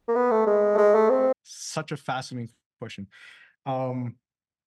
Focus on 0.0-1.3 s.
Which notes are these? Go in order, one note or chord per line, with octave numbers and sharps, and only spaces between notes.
A#3
B3
A3
G#3
A3
G#3
A3
C4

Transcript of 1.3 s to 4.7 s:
Such a fascinating question. Um,